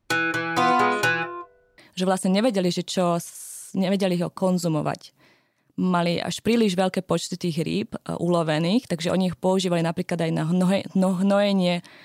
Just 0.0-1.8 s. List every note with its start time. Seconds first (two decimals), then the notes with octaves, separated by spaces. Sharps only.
0.10 E3
0.34 E3
0.57 B3 F4
0.79 G#3
1.03 E3